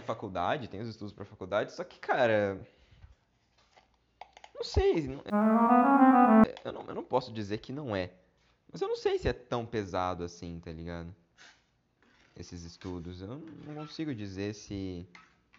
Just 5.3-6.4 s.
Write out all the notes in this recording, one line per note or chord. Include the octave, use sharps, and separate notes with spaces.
G#3
A3
A#3
B3
C#4
C4
B3
A3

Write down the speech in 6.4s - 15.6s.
eu não, eu não posso dizer que não é. Mas eu não sei se é tão pesado assim, tá ligado? Esses estudos. Eu não consigo dizer se